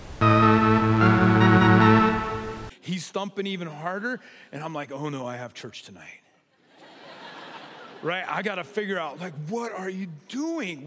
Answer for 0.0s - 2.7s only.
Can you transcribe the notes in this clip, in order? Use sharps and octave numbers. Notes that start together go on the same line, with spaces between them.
A2 D#5
A3
A2
A2
F#3 F5
A2
F#3 A#5
A2 A#5
A3 A#5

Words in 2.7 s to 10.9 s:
He's thumping even harder. And I'm like, oh no, I have church tonight. right? I got to figure out, like, what are you doing?